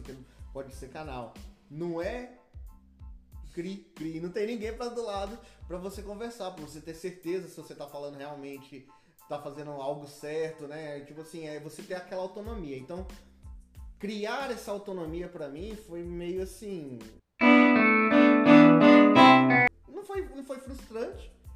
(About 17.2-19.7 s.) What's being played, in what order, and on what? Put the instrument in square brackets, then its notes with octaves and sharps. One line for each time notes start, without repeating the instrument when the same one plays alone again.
[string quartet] B3 D4 [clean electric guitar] E4
[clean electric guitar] A3
[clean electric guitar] A3 [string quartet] B3 D4
[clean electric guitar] E3 [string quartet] B3 D4
[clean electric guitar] G#3 [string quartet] B3 D4
[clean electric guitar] C3 [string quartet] C4 E4
[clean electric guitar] B3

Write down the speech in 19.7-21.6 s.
não foi não foi frustrante,